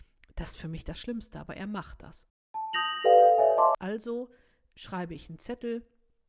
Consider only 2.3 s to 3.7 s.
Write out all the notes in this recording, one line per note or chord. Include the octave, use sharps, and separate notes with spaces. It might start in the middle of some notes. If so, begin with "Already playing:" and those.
A5
D#6 G6 A#6 F7 F#7
G4 A4 B4 D5 F5 G5
C#5 E5 G#5
C#5 D#5 E5 A5 C6 D6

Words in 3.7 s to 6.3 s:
Also schreibe ich einen Zettel,